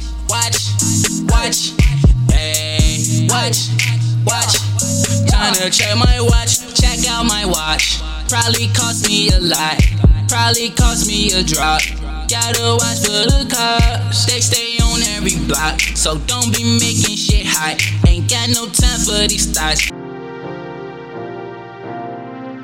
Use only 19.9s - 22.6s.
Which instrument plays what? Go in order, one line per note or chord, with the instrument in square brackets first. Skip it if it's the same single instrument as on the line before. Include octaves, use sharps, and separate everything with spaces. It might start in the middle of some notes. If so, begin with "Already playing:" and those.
Already playing: [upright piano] D2 C3 F3 C4 [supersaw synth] G4 A#4
[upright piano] D2 C3 F3 C4
C2 A#2 F3 A#3 F4
[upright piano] C2 A#2 F3 A#3 F4 [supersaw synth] C4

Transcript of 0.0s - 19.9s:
watch, watch. Hey, watch, watch. Tryna check my watch, check out my watch. Probably cost me a lot, probably cost me a drop. Gotta watch for the cops, they stay on every block. So don't be making shit hot. Ain't got no time for these thoughts.